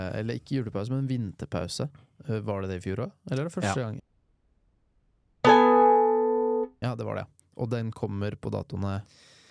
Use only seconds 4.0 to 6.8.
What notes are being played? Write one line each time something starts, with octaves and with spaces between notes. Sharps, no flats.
B3 A4 G#5